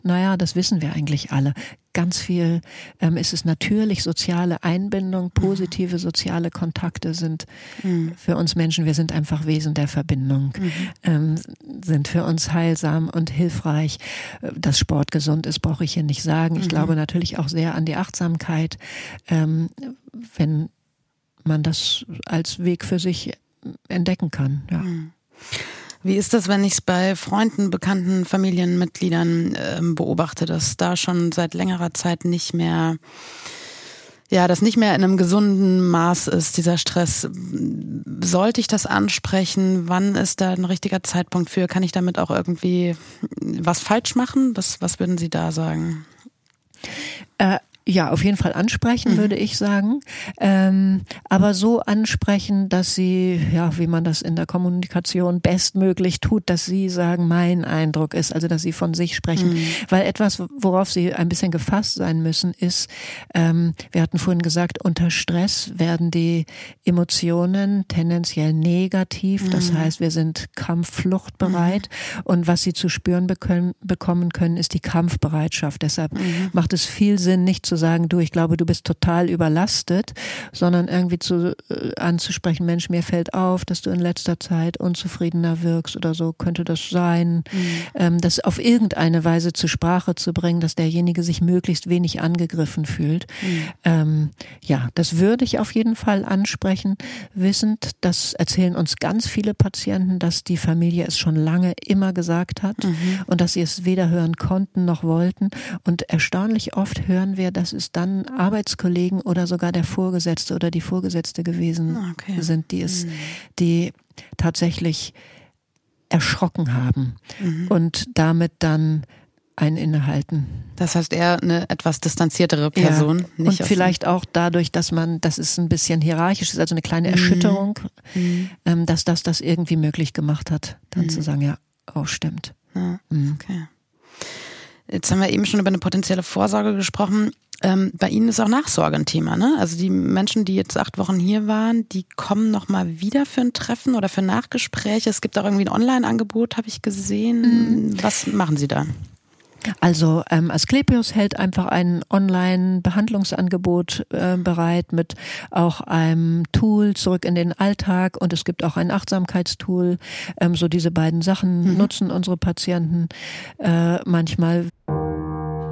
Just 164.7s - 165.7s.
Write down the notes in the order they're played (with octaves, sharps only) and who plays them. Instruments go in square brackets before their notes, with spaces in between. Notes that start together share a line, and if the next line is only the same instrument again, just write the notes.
[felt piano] D#2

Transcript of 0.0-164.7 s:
Naja, das wissen wir eigentlich alle. Ganz viel ähm, ist es natürlich soziale Einbindung, positive soziale Kontakte sind mhm. für uns Menschen, wir sind einfach Wesen der Verbindung, mhm. ähm, sind für uns heilsam und hilfreich. Dass Sport gesund ist, brauche ich hier nicht sagen. Ich mhm. glaube natürlich auch sehr an die Achtsamkeit, ähm, wenn man das als Weg für sich entdecken kann. Ja. Wie ist das, wenn ich es bei Freunden, Bekannten, Familienmitgliedern äh, beobachte, dass da schon seit längerer Zeit nicht mehr ja, das nicht mehr in einem gesunden Maß ist, dieser Stress. Sollte ich das ansprechen? Wann ist da ein richtiger Zeitpunkt für? Kann ich damit auch irgendwie was falsch machen? Was, was würden Sie da sagen? Äh, ja, auf jeden Fall ansprechen, mhm. würde ich sagen. Ähm, aber so ansprechen, dass sie, ja, wie man das in der Kommunikation bestmöglich tut, dass sie sagen, mein Eindruck ist, also dass sie von sich sprechen. Mhm. Weil etwas, worauf sie ein bisschen gefasst sein müssen, ist, ähm, wir hatten vorhin gesagt, unter Stress werden die Emotionen tendenziell negativ. Mhm. Das heißt, wir sind kampffluchtbereit. Mhm. Und was sie zu spüren bekommen, können, ist die Kampfbereitschaft. Deshalb mhm. macht es viel Sinn, nicht zu sagen, du, ich glaube, du bist total überlastet, sondern irgendwie zu äh, anzusprechen, Mensch, mir fällt auf, dass du in letzter Zeit unzufriedener wirkst oder so könnte das sein. Mhm. Ähm, das auf irgendeine Weise zur Sprache zu bringen, dass derjenige sich möglichst wenig angegriffen fühlt. Mhm. Ähm, ja, das würde ich auf jeden Fall ansprechen, wissend, das erzählen uns ganz viele Patienten, dass die Familie es schon lange immer gesagt hat mhm. und dass sie es weder hören konnten noch wollten. Und erstaunlich oft hören wir, dass es dann Arbeitskollegen oder sogar der Vorgesetzte oder die Vorgesetzte gewesen ah, okay. sind, die es, mhm. die tatsächlich erschrocken haben mhm. und damit dann ein Innehalten. Das heißt eher eine etwas distanziertere Person. Ja. und vielleicht auch dadurch, dass man, dass es ein bisschen hierarchisch ist, also eine kleine mhm. Erschütterung, mhm. ähm, dass das das irgendwie möglich gemacht hat, dann mhm. zu sagen, ja, oh, stimmt. Ja, mhm. okay. Jetzt haben wir eben schon über eine potenzielle Vorsorge gesprochen. Ähm, bei Ihnen ist auch Nachsorge ein Thema, ne? Also die Menschen, die jetzt acht Wochen hier waren, die kommen noch mal wieder für ein Treffen oder für Nachgespräche. Es gibt auch irgendwie ein Online-Angebot, habe ich gesehen. Mhm. Was machen Sie da? Also ähm, Asklepios hält einfach ein Online-Behandlungsangebot äh, bereit mit auch einem Tool zurück in den Alltag und es gibt auch ein Achtsamkeitstool. Ähm, so diese beiden Sachen mhm. nutzen unsere Patienten äh, manchmal.